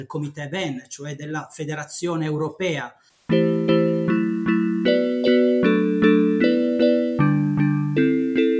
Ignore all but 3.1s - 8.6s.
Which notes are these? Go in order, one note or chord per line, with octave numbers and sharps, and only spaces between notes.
E3 A3 E4 G4 C5
E3 A3 E4 G4 C5
F#3 A3 E4
F#3 A3 E4
B3 F#4 B4 D5
B3 F#4 B4 D5
F#3 A3 D4 A4
F#3 A3 D4 A4
B3 E4 B4 D5
B3 E4 B4 D5
D3 G3 D4
D3 G3 D4
C4 E4 A4
C4 E4 A4